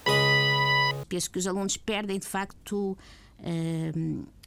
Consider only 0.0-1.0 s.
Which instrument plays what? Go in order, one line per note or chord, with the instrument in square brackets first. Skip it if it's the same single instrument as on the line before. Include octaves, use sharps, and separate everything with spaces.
[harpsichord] C#2 G#3 D#5 [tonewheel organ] B5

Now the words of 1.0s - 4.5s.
penso que os alunos perdem, de facto, uh,